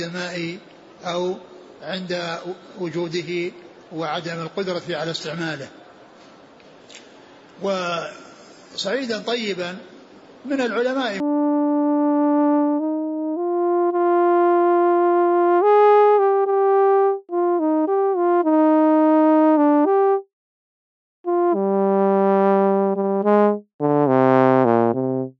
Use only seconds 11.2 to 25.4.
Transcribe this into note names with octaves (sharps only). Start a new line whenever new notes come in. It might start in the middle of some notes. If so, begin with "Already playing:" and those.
Already playing: D4
D#4
F4
F4
G#4
G4
G4
F4
D#4
G4
F4
D#4
D4
G4
F4
G3
G3
G#3
D3
C3
A#2
C3